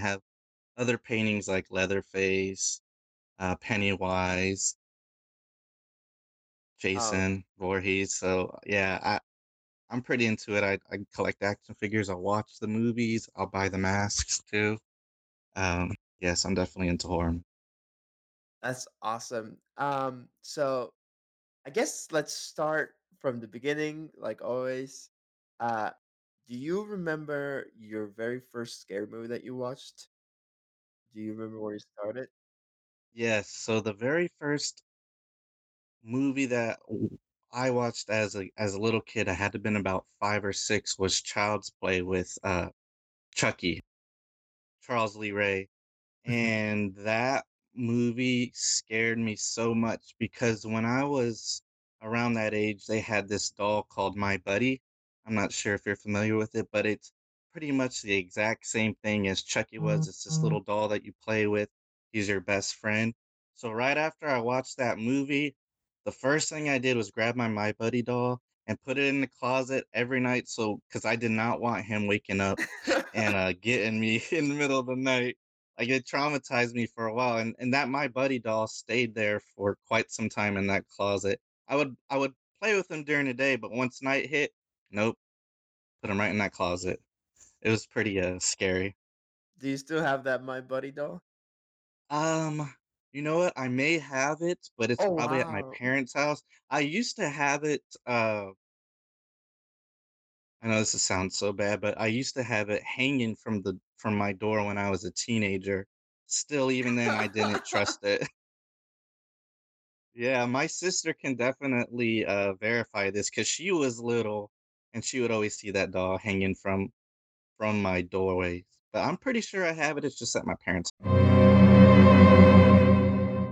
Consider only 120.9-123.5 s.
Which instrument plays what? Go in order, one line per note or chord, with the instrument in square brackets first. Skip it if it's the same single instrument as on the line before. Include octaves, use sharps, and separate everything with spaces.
[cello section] F#2 B2 G3 C5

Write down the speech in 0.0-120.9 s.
have other paintings like Leatherface, uh, Pennywise, Um, Jason Voorhees. So yeah, I I'm pretty into it. I I collect action figures. I'll watch the movies. I'll buy the masks too. Um, yes, I'm definitely into horror. that's awesome. Um, so I guess let's start from the beginning, like always. Uh, do you remember your very first scary movie that you watched? Do you remember where you started? Yes. So the very first movie that I watched as a as a little kid, I had to been about five or six, was Child's Play with uh Chucky, Charles Lee Ray. And that movie scared me so much because when I was around that age, they had this doll called My Buddy. I'm not sure if you're familiar with it, but it's pretty much the exact same thing as Chucky was. It's this little doll that you play with. He's your best friend. So right after I watched that movie, the first thing I did was grab my My Buddy doll and put it in the closet every night so cuz I did not want him waking up and uh getting me in the middle of the night like it traumatized me for a while and, and that my buddy doll stayed there for quite some time in that closet i would i would play with him during the day but once night hit nope. Put him right in that closet. It was pretty uh scary. Do you still have that My Buddy doll? um you know what? I may have it but it's Oh probably at my parents house. I used to have it uh i know this sounds so bad but i used to have it hanging from the from my door when i was a teenager. Still even then i didn't trust it. Yeah, my sister can definitely uh, verify this because she was little and she would always see that doll hanging from from my doorway. But I'm pretty sure I have it. It's just at my parents'